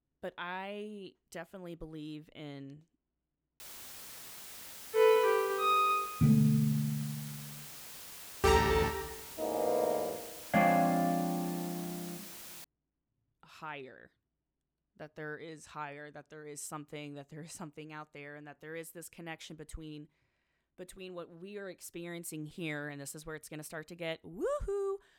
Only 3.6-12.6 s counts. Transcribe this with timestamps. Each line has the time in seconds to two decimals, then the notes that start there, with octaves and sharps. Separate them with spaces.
4.94 A4 B4
5.24 G4
5.60 D#6
6.21 B2 D3 G#3 A3
8.44 A1 D2 G4 A4 A#5
9.39 A1 E2 G#2 A#3 D#4 B4
10.54 F3 G#3 C4 D4 C#5 F5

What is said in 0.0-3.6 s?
but I definitely believe in